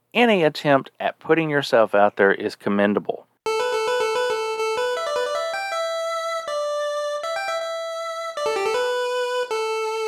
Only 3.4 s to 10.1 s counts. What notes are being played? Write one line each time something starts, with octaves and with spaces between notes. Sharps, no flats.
A4
B4
A4
B4
A4
B4
A4
A4
B4
E5
D5
B4
D5
E5
G5
E5
D5
E5
G5
E5
E5
D5
A4
G4
A4
B4
A4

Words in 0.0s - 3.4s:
Any attempt at putting yourself out there is commendable.